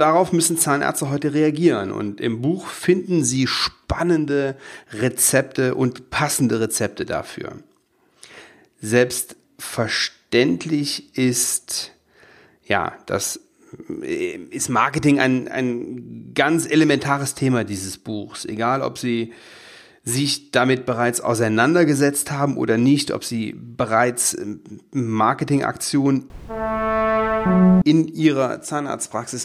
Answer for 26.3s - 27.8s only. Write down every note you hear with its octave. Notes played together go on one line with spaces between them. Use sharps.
A3
F#3